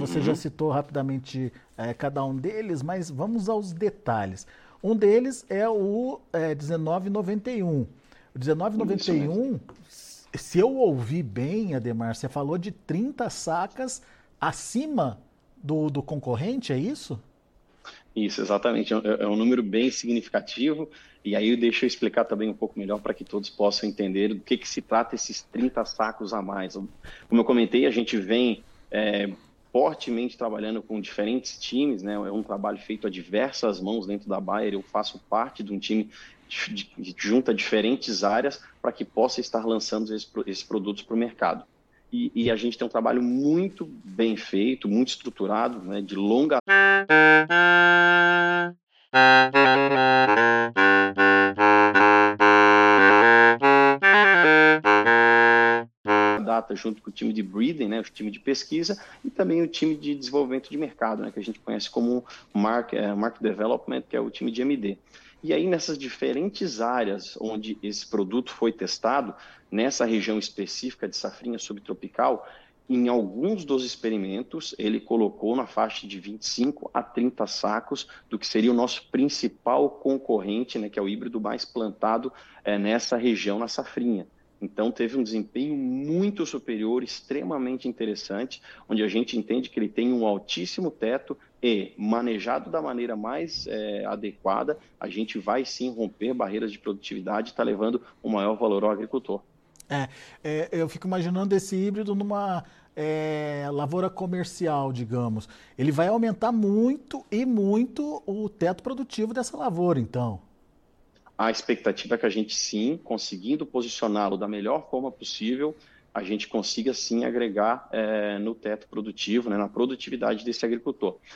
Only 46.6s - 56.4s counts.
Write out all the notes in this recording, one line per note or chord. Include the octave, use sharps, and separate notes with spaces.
G3
D#3
F3
C3
C#3
C3
C#3
C#3
C3
G#2
A#2
G2
G2
G#2
G2
G#2
G#2
G2
G#2
A#2
C#3
G3
G#3
G3
F3
D#3
G#2
A#2
G#2